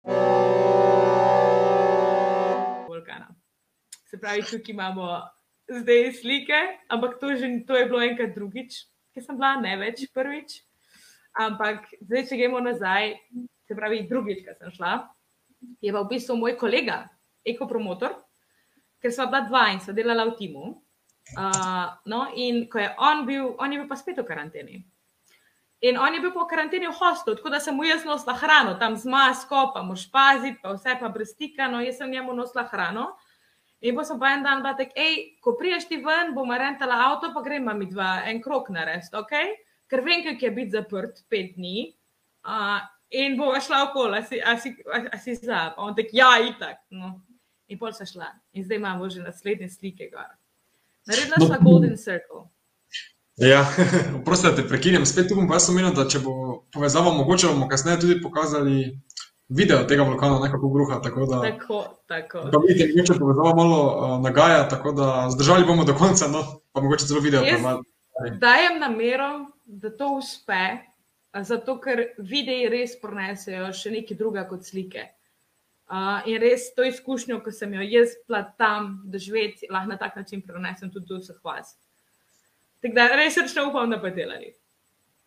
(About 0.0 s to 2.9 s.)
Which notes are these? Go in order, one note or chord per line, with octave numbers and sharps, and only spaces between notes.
B2 F#3 G3 B3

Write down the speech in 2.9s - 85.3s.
vulkana. Se pravi, tukaj imamo zdaj slike, ampak to, že, to je bilo enkrat drugič, ki sem bila, ne več prvič. Ampak zdaj, če gremo nazaj, se pravi, drugič, ko sem šla, je pa v bistvu moj kolega, ekopromotor, ker sva bila dva in sva delala v timu. Uh, no, in ko je on bil, on je bil pa spet v karanteni. In on je bil po karanteni v hostlu, tako da sem mu jaz nosila hrano, tam z masko, pa moš paziti, pa vse pa brez stika, no jaz sem njemu nosila hrano. In pa sem pa en dan bila tak, hej, ko priješ ti ven, bomo rentala avto, pa gremo mi dva en krok narediti, ok? Ker vem, kako je biti zaprt pet dni. Uh, in bova šla okoli, a si, a si, a, a si za, on tak, ja, itak. No. In pol sem šla. In zdaj imamo že naslednje slike gor. Naredila No, sva Golden Circle. Ja, prosim, da te prekinem. Spet bom pa jaz omenil, da če bo povezava mogoče, bomo kasneje tudi pokazali video tega vulkana, nekako bruha. Tako da, Tako, tako. da vidite, mogoče povezava malo uh, nagaja, tako da zdržali bomo do konca, no, pa mogoče celo video. Dajem namero, da to uspe, zato ker videi res prenesejo še nekaj druga kot slike. Uh, in res to izkušnjo, ki sem jo jaz bila tam doživeti, lahko na tak način prenesem tudi do vseh vas. Tako da res srčno upam, da bodo delali.